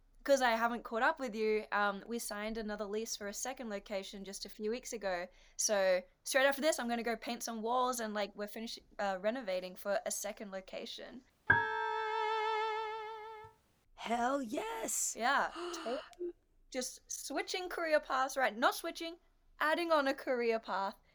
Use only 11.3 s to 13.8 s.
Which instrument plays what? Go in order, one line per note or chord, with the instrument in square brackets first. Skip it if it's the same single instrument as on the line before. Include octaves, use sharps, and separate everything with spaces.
[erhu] A4 [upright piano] A#5 G6 G#6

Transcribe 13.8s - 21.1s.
Hell yes! Yeah, totally. just switching career paths, right? Not switching, adding on a career path.